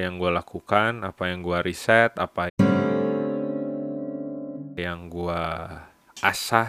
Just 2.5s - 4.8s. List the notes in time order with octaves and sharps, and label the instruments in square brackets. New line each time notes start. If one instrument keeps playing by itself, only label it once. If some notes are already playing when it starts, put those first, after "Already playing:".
[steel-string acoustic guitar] D3 G3 A3 C4 C#4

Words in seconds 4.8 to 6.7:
yang gue asah